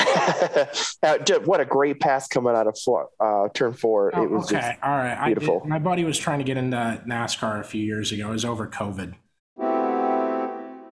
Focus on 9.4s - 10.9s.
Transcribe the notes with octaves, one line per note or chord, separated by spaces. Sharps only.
A3 B3 C4 E4 F#4 G4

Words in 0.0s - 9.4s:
Uh, what a great pass coming out of four, uh, turn four. Oh, it was okay, all right. Beautiful. did, my buddy was trying to get into NASCAR a few years ago. It was over COVID,